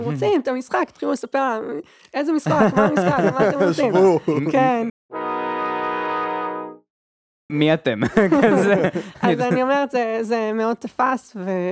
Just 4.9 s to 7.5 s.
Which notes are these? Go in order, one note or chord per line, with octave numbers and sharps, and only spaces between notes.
B2 F#3 B3 D#4 G#4 A#4